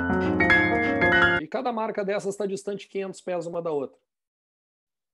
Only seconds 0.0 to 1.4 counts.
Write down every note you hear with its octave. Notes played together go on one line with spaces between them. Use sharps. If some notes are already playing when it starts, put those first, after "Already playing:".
Already playing: F2 F#6
F#3
G#2
F3 A#6 C#7
G#6 C7
G#2
A#3
C#4
F3 G#6 C7
F#6 A#6
F6 G#6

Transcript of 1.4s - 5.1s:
E cada marca dessas está distante 500 pés uma da outra.